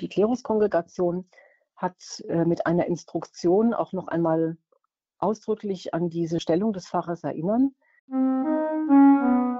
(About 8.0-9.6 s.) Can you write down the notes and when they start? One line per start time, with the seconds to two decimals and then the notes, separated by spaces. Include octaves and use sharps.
8.11 C4
8.44 D#4
8.89 C#4
9.18 B3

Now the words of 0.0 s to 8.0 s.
die Kleruskongregation hat äh, mit einer Instruktion auch noch einmal ausdrücklich an diese Stellung des Pfarrers erinnern,